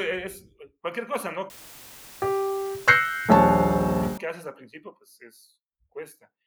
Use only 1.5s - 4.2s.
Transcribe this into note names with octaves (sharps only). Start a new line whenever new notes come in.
G4
E6 F#6 G6 A#6 C7 C#7
D#1 A#1 C#5 A5